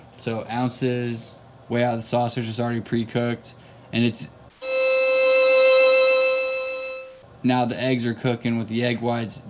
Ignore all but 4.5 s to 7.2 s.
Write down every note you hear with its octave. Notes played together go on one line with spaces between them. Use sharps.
C5 E6